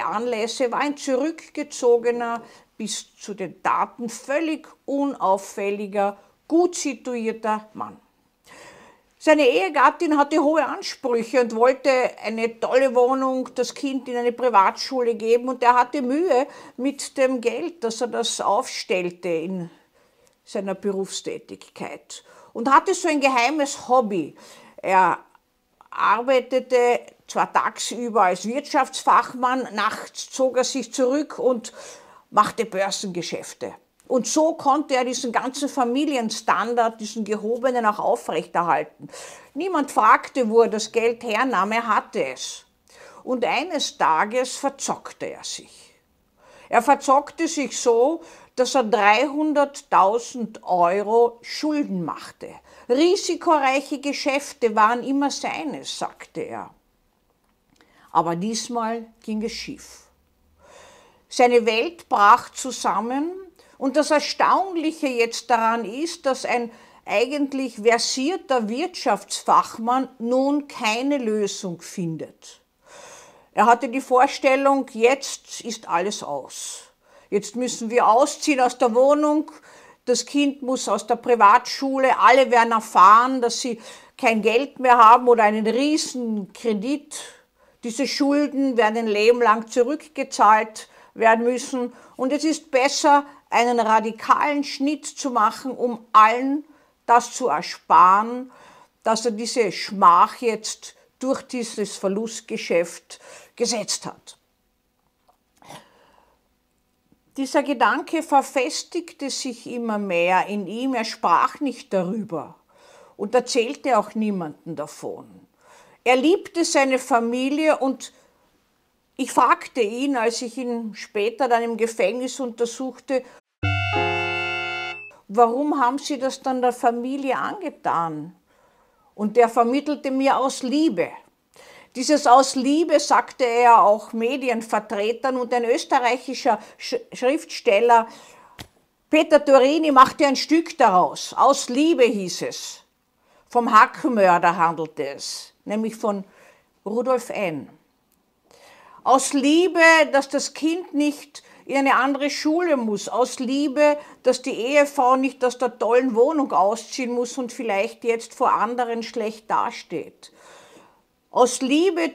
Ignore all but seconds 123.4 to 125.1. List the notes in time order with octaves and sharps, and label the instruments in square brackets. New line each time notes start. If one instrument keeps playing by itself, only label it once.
[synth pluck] G2 [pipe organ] F5 F#5 [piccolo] E7
[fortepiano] F3 G#4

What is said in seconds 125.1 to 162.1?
warum haben Sie das dann der Familie angetan? Und der vermittelte mir aus Liebe. Dieses aus Liebe sagte er auch Medienvertretern und ein österreichischer Schriftsteller, Peter Turini, machte ein Stück daraus. Aus Liebe hieß es. Vom Hackmörder handelte es, nämlich von Rudolf N aus Liebe, dass das Kind nicht in eine andere Schule muss, aus Liebe, dass die Ehefrau nicht aus der tollen Wohnung ausziehen muss und vielleicht jetzt vor anderen schlecht dasteht. Aus Liebe